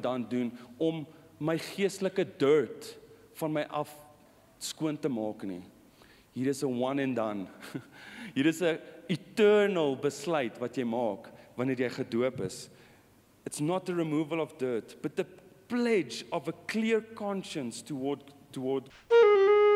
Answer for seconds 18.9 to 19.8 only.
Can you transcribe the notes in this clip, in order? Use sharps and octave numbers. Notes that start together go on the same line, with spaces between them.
A#4
G#4
G4
G#4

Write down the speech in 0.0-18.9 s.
dan doen om my geestelike dirt van my af skoon te maak nie. Hier is 'n one and done. Hier is 'n eternal besluit wat jy maak wanneer jy gedoop is. It's not the removal of dirt, but the pledge of a clear conscience toward toward